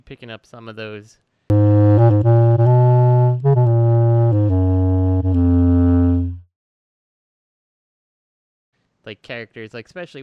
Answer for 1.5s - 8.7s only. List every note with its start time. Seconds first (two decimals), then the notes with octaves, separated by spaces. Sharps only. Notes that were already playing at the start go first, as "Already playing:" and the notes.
Already playing: G#2
1.98 A#2
2.10 G#2
2.23 A#2
2.58 A#2
2.66 B2
3.44 C#3
3.55 B2
3.66 A#2
4.33 G#2
4.50 F#2
5.22 F#2
5.33 F2